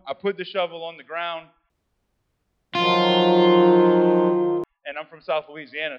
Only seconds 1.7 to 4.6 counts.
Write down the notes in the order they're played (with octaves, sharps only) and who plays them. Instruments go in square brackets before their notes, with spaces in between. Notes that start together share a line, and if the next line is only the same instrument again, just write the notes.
[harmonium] D#3 F3 F#3 [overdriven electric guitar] F4